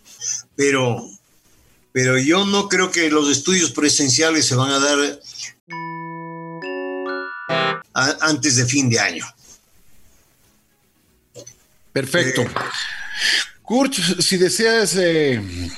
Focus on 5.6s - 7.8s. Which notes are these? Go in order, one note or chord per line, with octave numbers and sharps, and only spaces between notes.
E3 B5 A6 C#7
C#4 F#4 A6 E7 F7
D6 F6 F#6
C3 E3 G3 G#3 A#3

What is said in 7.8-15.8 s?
antes de fin de año. Perfecto. Eh, Kurt, si deseas eh,